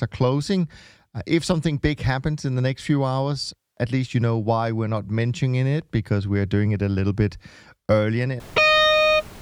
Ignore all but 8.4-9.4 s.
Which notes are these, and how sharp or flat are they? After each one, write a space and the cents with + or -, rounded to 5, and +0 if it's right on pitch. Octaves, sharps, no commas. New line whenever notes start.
D#5 -15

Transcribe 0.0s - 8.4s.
are closing, uh, if something big happens in the next few hours, at least you know why we're not mentioning it because we're doing it a little bit early. And it